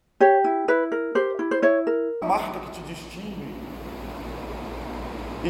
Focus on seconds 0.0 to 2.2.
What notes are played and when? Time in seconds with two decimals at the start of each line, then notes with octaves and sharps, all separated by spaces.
0.20 G4 C#5
0.44 E4
0.68 E4 B4
0.92 A#4
1.15 G4 C5
1.39 E4
1.51 C5
1.62 E4 C#5
1.87 A#4